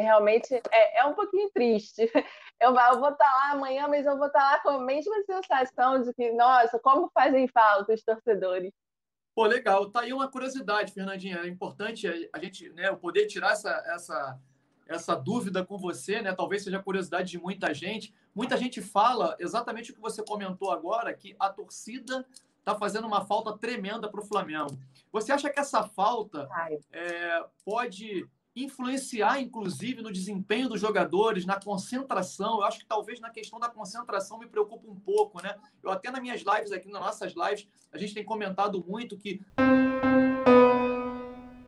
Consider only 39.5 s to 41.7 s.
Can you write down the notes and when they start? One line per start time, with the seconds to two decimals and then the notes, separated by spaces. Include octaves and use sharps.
39.58 C4
40.03 C4
40.46 B3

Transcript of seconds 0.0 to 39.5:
realmente é, é um pouquinho triste. Eu, eu vou estar tá lá amanhã, mas eu vou estar tá lá com a mesma sensação de que, nossa, como fazem falta os torcedores. Pô, legal. Tá aí uma curiosidade, Fernandinha. É importante a gente, né, poder tirar essa, essa, essa dúvida com você, né? Talvez seja curiosidade de muita gente. Muita gente fala exatamente o que você comentou agora, que a torcida está fazendo uma falta tremenda para o Flamengo. Você acha que essa falta é, pode influenciar, inclusive, no desempenho dos jogadores, na concentração? Eu acho que talvez na questão da concentração me preocupa um pouco, né? Eu até nas minhas lives aqui, nas nossas lives, a gente tem comentado muito que